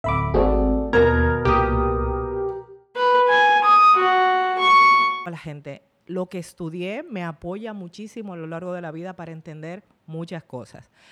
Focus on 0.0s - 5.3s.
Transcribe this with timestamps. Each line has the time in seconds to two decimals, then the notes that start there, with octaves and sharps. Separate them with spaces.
0.04 D1 E5 B5 D6
0.34 G#1 A3 C4 F#4 G#4 D5
0.93 D#2 B2 B3 A#4 A#5 G#6
1.45 C2 A#2 G4 D#6
2.96 B4
3.28 G#5
3.64 D#6
3.96 F#4
4.58 C#6